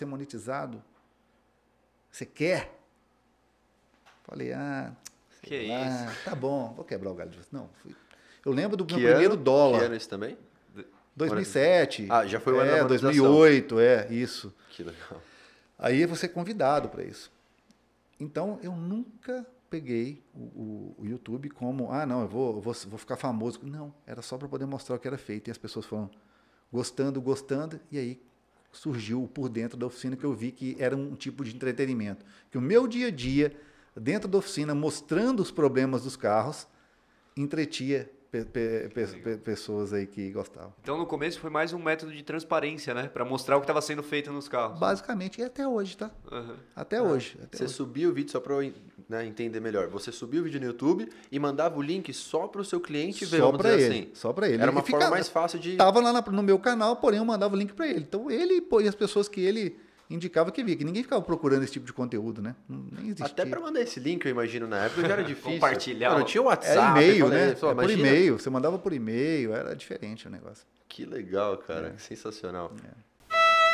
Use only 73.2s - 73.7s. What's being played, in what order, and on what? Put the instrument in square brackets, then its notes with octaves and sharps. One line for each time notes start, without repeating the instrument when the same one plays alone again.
[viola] E5